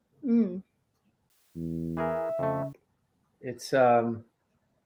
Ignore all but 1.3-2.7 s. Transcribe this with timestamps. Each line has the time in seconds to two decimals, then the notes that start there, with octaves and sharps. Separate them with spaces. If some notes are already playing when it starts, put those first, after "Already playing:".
1.56 E2
1.97 E3 G#4 A#4 E5
2.39 F2 C#3 A3